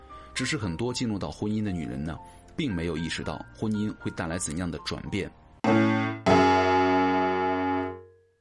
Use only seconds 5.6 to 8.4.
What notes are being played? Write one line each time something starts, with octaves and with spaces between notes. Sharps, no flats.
A2 C#4
F#2 G#4 E5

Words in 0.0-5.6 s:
只是很多进入到婚姻的女人呢，并没有意识到婚姻会带来怎样的转变。